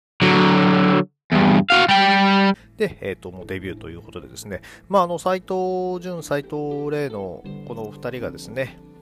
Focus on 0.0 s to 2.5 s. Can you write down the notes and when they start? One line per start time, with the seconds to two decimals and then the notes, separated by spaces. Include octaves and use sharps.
0.22 D3 F#3
1.32 E2 G2
1.70 F#4 F5
1.89 G3 G5